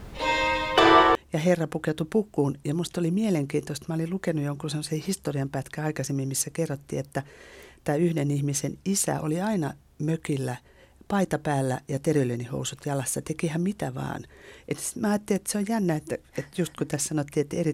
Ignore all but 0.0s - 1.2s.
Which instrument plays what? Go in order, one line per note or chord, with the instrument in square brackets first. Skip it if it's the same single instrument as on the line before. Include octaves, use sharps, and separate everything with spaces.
[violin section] D#4 C5
[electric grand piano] E4 F#4 C5 [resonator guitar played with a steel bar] A4 E5 [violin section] A#4 [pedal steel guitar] F#5 D6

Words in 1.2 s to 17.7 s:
ja herra pukeutui pukuun. Ja musta oli mielenkiintoista, mä olin lukenut jonkun sellaisen historian pätkä aikaisemmin, missä kerrottiin, että tämä yhden ihmisen isä oli aina mökillä paita päällä ja terylinihousut jalassa, teki ihan mitä vaan. Et mä ajattelin, että se on jännä, että, että just kun tässä sanottiin, että eri